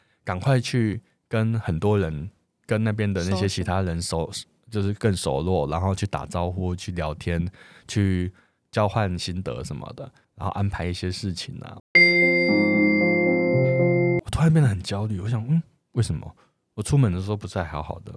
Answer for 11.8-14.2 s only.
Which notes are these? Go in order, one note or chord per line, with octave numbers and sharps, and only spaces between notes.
F3 C7
C4
G#2
G#2
F3
C4
C3
F3